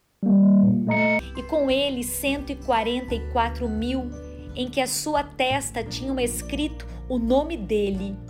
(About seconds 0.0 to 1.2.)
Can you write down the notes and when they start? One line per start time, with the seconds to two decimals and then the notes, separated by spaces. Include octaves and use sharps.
0.23 G3 A#3
0.63 A#2
0.87 A3 D#5 A#5 C#7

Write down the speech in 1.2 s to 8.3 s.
e com ele cento e quarenta e quatro mil, em que a sua testa tinham escrito o nome dele